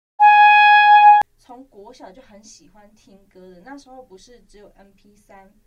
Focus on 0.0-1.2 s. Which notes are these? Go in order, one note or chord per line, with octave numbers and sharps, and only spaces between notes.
G#5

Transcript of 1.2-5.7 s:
从国小就很喜欢听歌的，那时候不是只有 MP3，